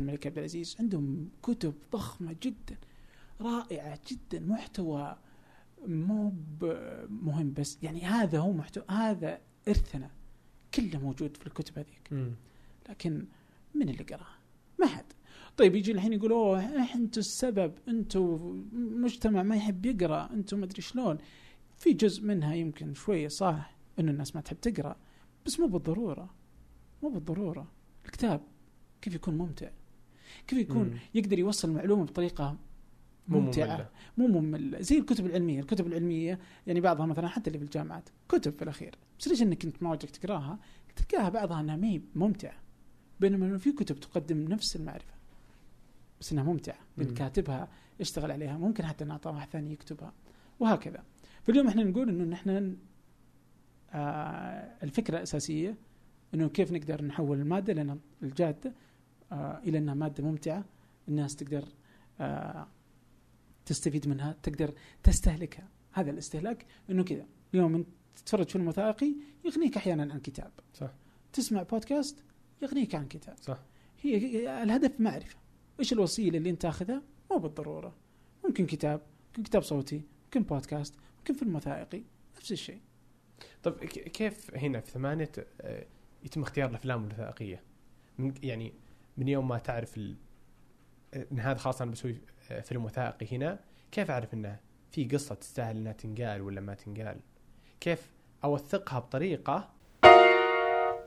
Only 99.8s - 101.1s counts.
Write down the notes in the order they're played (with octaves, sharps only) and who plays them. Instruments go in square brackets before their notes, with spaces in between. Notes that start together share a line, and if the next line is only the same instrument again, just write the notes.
[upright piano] F4 F#4 A#4 D#5 F5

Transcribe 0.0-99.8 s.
الملك عبد العزيز عندهم كتب ضخمة جدا رائعة جدا محتوى مو مهم بس يعني هذا هو محتوى هذا إرثنا كله موجود في الكتب هذيك. لكن من اللي قراها؟ ما حد طيب يجي الحين يقول أوه أنتم السبب أنتم مجتمع ما يحب يقرأ أنتم ما أدري شلون. في جزء منها يمكن شوية صح إنه الناس ما تحب تقرأ بس مو بالضرورة مو بالضرورة. الكتاب كيف يكون ممتع؟ كيف يكون مم. يقدر يوصل المعلومة بطريقة مو ممتعة. مو مملة. زي الكتب العلمية الكتب العلمية يعني بعضها مثلا حتى اللي في الجامعات كتب في الأخير. بس ليش أنك أنت ما ودك تقراها؟ تلقاها بعضها أنها ما هي ممتعة بينما في كتب تقدم نفس المعرفة. بس أنها ممتعة. لأن مم. كاتبها اشتغل عليها ممكن حتى نعطى واحد ثاني يكتبها وهكذا. فاليوم إحنا نقول إنه نحن آه الفكرة الأساسية إنه كيف نقدر نحول المادة لأن الجادة آه إلى أنها مادة ممتعة الناس تقدر آه تستفيد منها تقدر تستهلكها. هذا الاستهلاك إنه كذا. اليوم أنت تتفرج فيلم وثائقي يغنيك أحيانا عن كتاب. صح. تسمع بودكاست يغنيك عن كتاب. صح. هي- الهدف معرفة. إيش الوسيلة اللي أنت تأخذها مو بالضرورة ممكن كتاب ممكن كتاب صوتي ممكن بودكاست ممكن فيلم وثائقي نفس الشيء طيب كيف هنا في ثمانية آه، يتم اختيار الأفلام الوثائقية؟ من يعني من يوم ما تعرف ال... آه، إن هذا خلاص أنا بسوي آه، فيلم وثائقي هنا، كيف أعرف إنه في قصة تستاهل إنها تنقال ولا ما تنقال؟ كيف أوثقها بطريقة